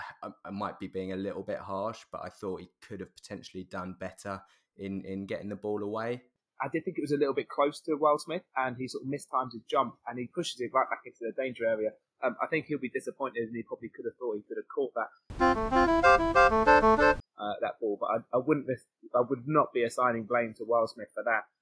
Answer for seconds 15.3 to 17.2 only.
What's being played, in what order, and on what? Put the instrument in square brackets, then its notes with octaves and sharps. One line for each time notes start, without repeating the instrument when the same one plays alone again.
[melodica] C4 F4
A3
C4 F4
E4
G4 C5 F5
E4
G4 C5 F5
A3
D4 A4 C5
A3
D4 A4 C5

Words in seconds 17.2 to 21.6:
uh, that ball. But I, I wouldn't, I would not be assigning blame to Wildsmith for that.